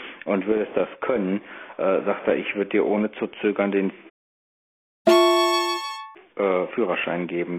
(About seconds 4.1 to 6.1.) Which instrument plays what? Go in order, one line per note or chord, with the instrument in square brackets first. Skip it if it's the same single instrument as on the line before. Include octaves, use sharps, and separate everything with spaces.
[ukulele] F4 E5 [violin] A5 C#6